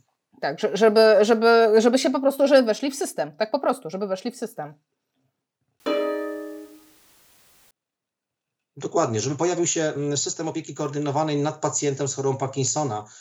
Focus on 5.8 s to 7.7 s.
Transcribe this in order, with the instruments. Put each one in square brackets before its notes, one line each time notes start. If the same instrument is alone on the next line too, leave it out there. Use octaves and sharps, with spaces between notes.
[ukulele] D#4 G#4 D5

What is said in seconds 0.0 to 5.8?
Tak, żeby, żeby, żeby się po prostu, żeby weszli w system. Tak po prostu, żeby weszli w system.